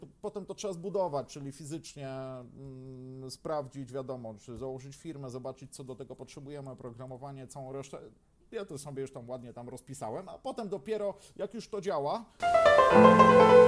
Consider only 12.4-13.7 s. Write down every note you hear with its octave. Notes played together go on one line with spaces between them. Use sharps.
F5
E5
D5
C5
A2 F3 B4
C5
C5
B4
A4
B4